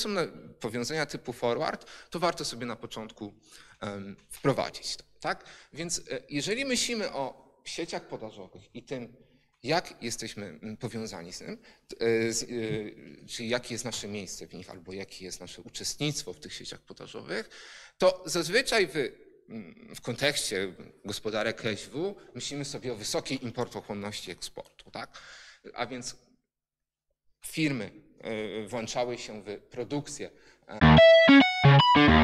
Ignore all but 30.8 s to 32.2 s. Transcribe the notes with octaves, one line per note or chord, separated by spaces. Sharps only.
D#2
E5
C#4
F#5
C#3
B5
D3
D#2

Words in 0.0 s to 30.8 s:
są powiązania typu forward, to warto sobie na początku wprowadzić. Tak? Więc jeżeli myślimy o sieciach podażowych i tym, jak jesteśmy mm, powiązani z tym, e, e, czyli jakie jest nasze miejsce w nich, albo jakie jest nasze uczestnictwo w tych sieciach podażowych, to zazwyczaj w, mm, w kontekście gospodarek SW myślimy sobie o wysokiej importochłonności eksportu, tak? A więc firmy e, włączały się w produkcję